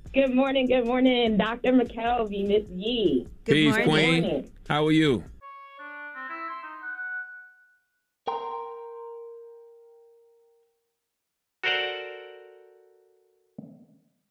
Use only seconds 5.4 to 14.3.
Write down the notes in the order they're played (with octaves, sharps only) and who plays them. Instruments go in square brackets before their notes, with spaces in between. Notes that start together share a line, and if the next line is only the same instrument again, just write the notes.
[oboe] C#5
D4
C4
E4
C6
D#4
F#5
F#5
[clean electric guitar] A#4 G5 A#5 C6
[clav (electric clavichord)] F#4 A4 A#4 C5 D5 F#5